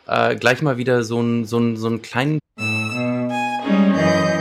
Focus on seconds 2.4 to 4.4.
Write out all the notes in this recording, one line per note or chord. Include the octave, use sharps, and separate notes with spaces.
A2 E6
B2
G#5
G3 G#3 C#4 D#4 G#4
F#2 E3 D#5 G6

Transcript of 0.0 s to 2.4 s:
äh, gleich mal wieder so, ein, so, ein, so einen kleinen